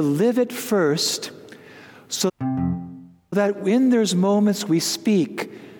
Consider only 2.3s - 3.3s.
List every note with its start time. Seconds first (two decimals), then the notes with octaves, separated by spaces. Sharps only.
2.41 C3
2.57 F2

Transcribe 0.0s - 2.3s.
live it first so